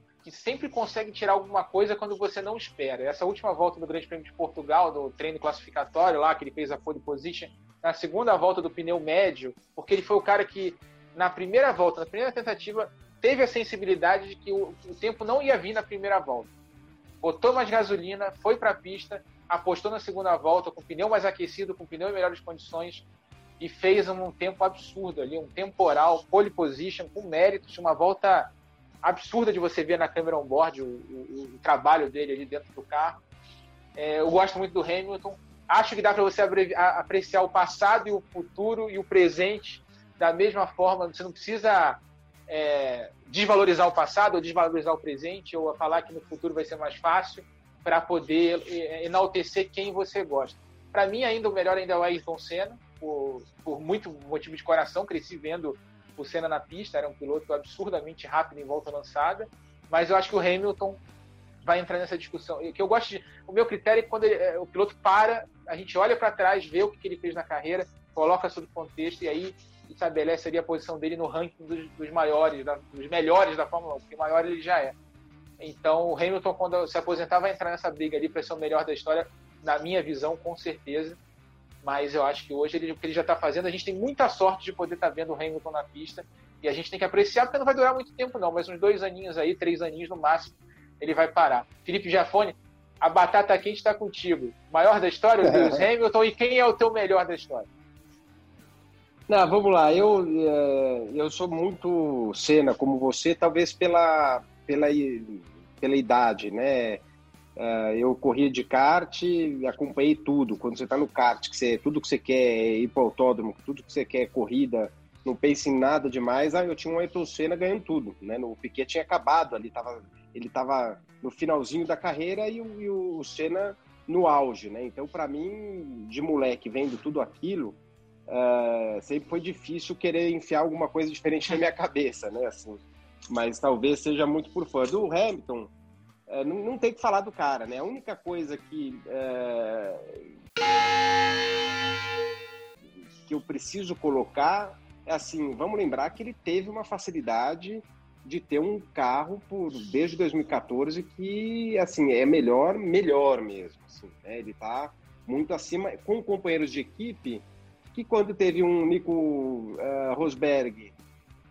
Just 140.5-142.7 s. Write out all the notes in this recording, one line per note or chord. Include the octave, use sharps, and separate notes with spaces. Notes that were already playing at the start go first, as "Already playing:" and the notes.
A#4 G#5